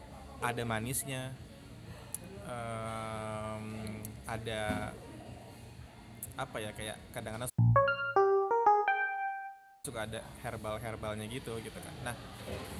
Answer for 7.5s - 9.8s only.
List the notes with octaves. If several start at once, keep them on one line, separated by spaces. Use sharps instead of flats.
A#1
C#5
F6
G4
A#4
G#4
G5